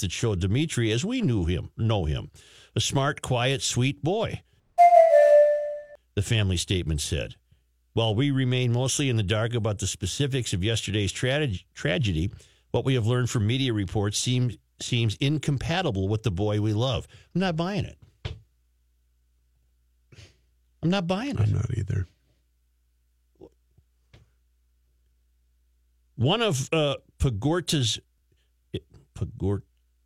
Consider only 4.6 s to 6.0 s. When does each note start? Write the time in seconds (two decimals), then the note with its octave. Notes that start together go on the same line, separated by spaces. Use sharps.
4.78 F5
4.94 E5
5.11 D5